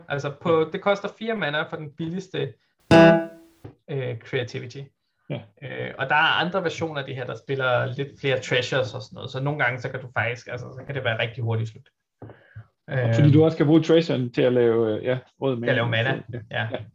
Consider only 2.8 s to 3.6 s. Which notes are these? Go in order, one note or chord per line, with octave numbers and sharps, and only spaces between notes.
E3 G3